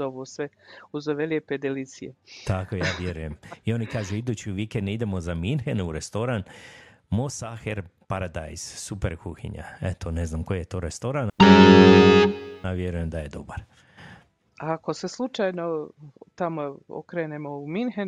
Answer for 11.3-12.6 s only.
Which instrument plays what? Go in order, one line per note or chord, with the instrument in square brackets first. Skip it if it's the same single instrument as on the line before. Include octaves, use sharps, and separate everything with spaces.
[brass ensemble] F#2 [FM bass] G3 [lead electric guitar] G#4 A#5